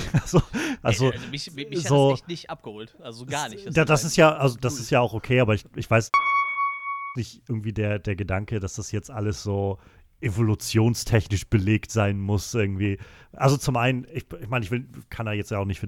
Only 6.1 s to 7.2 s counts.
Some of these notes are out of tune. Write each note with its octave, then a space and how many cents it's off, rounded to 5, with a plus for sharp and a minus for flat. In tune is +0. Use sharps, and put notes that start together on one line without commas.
C#6 +15